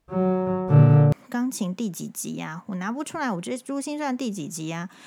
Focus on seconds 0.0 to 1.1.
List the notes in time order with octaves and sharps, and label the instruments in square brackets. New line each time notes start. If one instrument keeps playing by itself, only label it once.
[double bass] F#3
A#2 D3